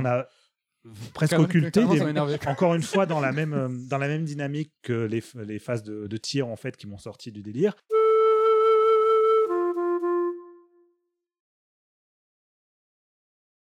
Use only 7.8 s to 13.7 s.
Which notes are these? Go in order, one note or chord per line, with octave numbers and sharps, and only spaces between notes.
A4
F4
F4
F4